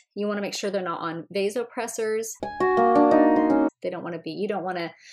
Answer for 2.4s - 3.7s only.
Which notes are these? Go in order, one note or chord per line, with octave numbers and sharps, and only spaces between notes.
G#5
F#4
A#3
D4
D#4
C6
C#4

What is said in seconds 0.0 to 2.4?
You want to make sure they're not on vasopressors.